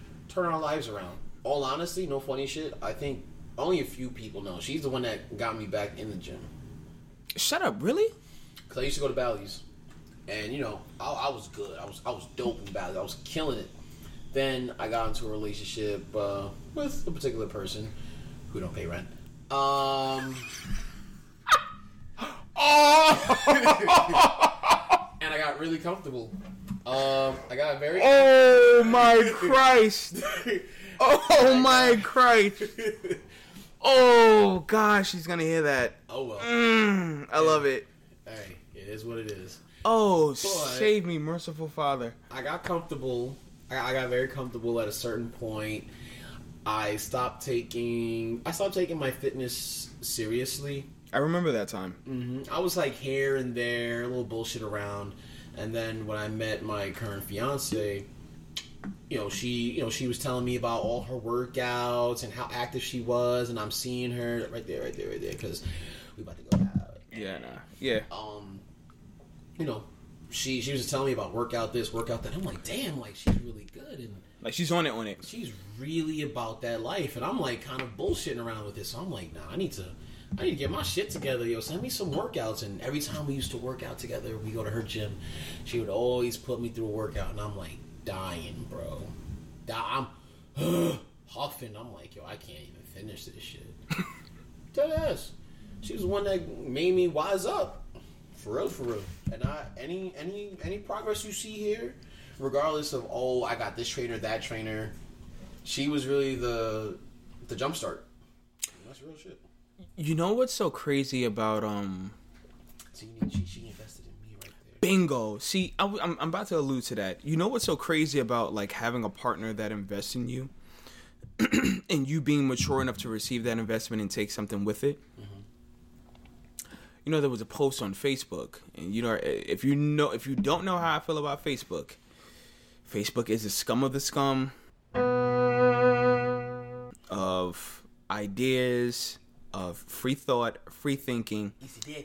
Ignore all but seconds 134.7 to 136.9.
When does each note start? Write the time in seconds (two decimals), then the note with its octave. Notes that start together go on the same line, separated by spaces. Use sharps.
134.95 B2 B3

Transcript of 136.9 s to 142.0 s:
of ideas, of free thought, free thinking.